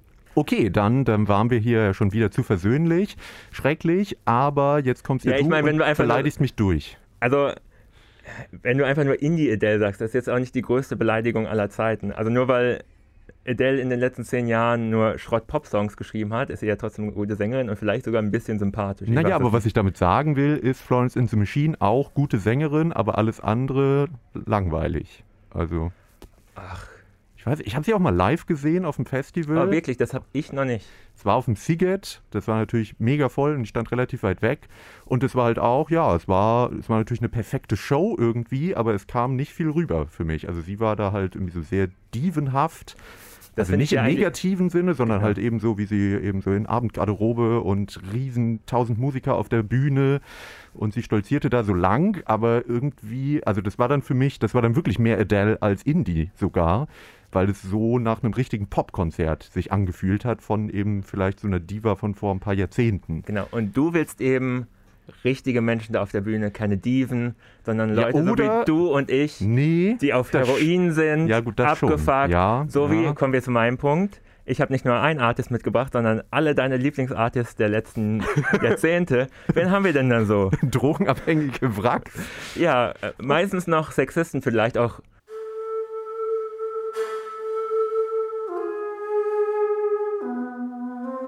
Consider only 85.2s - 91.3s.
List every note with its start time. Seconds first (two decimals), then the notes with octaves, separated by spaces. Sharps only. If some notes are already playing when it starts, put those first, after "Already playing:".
85.29 A4
86.93 A4
88.48 F4
88.57 G#4
90.22 B3
91.04 C4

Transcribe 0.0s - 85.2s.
Okay, dann, dann waren wir hier schon wieder zu versöhnlich. Schrecklich, aber jetzt kommst ja, Ja, ich du mein, wenn du einfach nur- beleidigst mich durch. Also, wenn du einfach nur Indie-Adele sagst, das ist jetzt auch nicht die größte Beleidigung aller Zeiten. Also nur weil Adele in den letzten zehn Jahren nur Schrott-Pop-Songs geschrieben hat, ist sie ja trotzdem eine gute Sängerin und vielleicht sogar ein bisschen sympathisch. Ich Naja, aber was ich damit sagen will, ist Florence and the Machine auch gute Sängerin, aber alles andere langweilig. Also, Ach, ich weiß, ich habe sie auch mal live gesehen auf dem Festival. aber wirklich, das habe ich noch nicht. Es war auf dem Siget, das war natürlich mega voll und ich stand relativ weit weg. Und es war halt auch, ja, es war, es war natürlich eine perfekte Show irgendwie, aber es kam nicht viel rüber für mich. Also sie war da halt irgendwie so sehr dievenhaft. Also nicht im negativen Sinne, sondern Ja. halt eben so, wie sie eben so in Abendgarderobe und riesen tausend Musiker auf der Bühne und sie stolzierte da so lang, aber irgendwie, also das war dann für mich, das war dann wirklich mehr Adele als Indie sogar, weil es so nach einem richtigen Popkonzert sich angefühlt hat von eben vielleicht so einer Diva von vor ein paar Jahrzehnten. Genau. Und du willst eben richtige Menschen da auf der Bühne, keine Diven, sondern Ja, Leute so oder- wie du und ich, Nee. die auf Heroin sind, Ja, gut, abgefuckt. Ja, so wie, ja. kommen wir zu meinem Punkt. Ich habe nicht nur einen Artist mitgebracht, sondern alle deine Lieblingsartists der letzten Jahrzehnte. Wen haben wir denn dann so? Drogenabhängige Wracks. Ja, äh, meistens noch Sexisten, vielleicht auch,